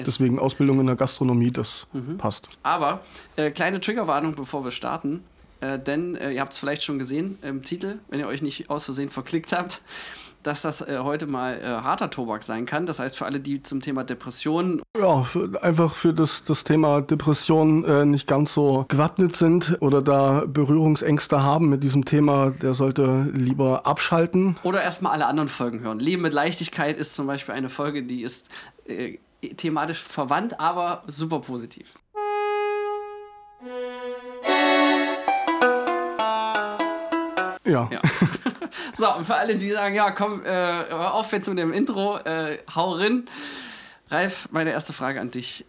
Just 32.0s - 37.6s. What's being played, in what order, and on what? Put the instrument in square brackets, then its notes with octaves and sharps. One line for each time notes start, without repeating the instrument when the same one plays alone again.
[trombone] G#4
[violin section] B3
D4 F#4 C#5 E5
[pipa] G5
E4
B3
F4
A3
G#3
E4
E4
F#3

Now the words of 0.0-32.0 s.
Mhm. Deswegen Ausbildung in der Gastronomie, das passt. Aber äh, kleine Triggerwarnung, bevor wir starten. Äh, denn äh, ihr habt es vielleicht schon gesehen im Titel, wenn ihr euch nicht aus Versehen verklickt habt, dass das äh, heute mal äh, harter Tobak sein kann. Das heißt, für alle, die zum Thema Depressionen Ja, für, einfach für das, das Thema Depression äh, nicht ganz so gewappnet sind oder da Berührungsängste haben mit diesem Thema, der sollte lieber abschalten. oder erstmal alle anderen Folgen hören. Leben mit Leichtigkeit ist zum Beispiel eine Folge, die ist äh, thematisch verwandt, aber super positiv.